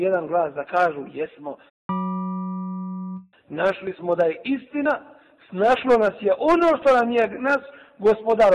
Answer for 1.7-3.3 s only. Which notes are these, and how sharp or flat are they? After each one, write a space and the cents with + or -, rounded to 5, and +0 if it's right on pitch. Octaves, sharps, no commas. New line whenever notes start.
F#3 +0 B5 -30 D6 +10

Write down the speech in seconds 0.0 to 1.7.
jedan glas da kažu, jesmo,